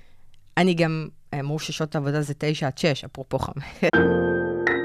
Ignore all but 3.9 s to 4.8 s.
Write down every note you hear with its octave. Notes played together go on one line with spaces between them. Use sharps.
F1 F2 F3 A#3 G6
A#6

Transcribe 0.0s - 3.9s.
אני גם, אמרו ששעות העבודה זה 9 עד 6, אפרופו 5-6.